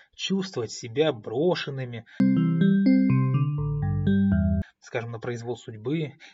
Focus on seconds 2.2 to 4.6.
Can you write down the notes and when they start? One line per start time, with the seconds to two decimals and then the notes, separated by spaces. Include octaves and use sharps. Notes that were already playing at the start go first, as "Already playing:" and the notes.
Already playing: C3 G3 C4
2.37 E3
2.61 G3
2.86 C4
3.10 C3
3.34 D3
3.58 A1
3.82 G2
4.07 G3
4.32 E2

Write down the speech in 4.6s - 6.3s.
скажем, на произвол судьбы?